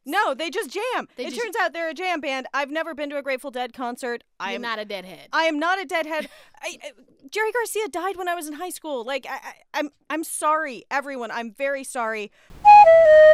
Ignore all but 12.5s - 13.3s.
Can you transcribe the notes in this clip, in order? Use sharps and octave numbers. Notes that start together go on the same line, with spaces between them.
G#5
E5
D#5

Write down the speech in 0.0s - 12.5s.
No, they just jam. They it just- turns out they're a jam band. I've never been to a Grateful Dead concert. I You're am not a deadhead. I am not a deadhead. I, I, Jerry Garcia died when I was in high school. Like I, I, I'm, I'm sorry, everyone. I'm very sorry,